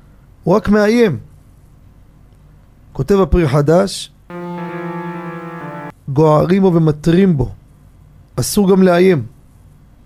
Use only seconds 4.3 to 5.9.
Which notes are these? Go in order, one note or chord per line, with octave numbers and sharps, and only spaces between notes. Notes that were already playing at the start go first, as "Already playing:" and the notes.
Already playing: F3
E3
F3
E3
D3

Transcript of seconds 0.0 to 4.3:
הוא רק מאיים. כותב הפרי חדש,